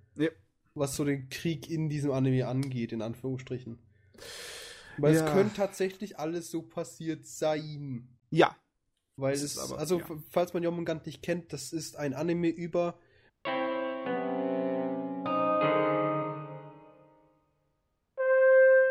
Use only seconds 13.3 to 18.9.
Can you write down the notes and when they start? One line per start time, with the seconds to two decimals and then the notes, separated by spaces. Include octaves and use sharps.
13.45 C4 E4 C#5
14.06 C3 F#3 B3 C#4
15.26 D#4 C5
15.61 D3 D#3 G#4
18.18 C5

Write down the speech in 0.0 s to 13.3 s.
Ja. Was so den Krieg in diesem Anime angeht, in Anführungsstrichen. Weil Ja. es könnte tatsächlich alles so passiert sein. Ja, Weil Es es, aber- also ja. falls man Jormungand nicht kennt, das ist ein Anime über,